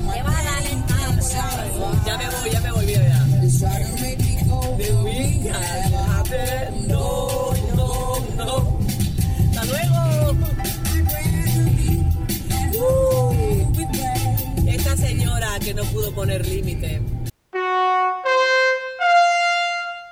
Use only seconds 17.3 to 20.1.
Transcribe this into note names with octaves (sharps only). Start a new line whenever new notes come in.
F#4
C5
F5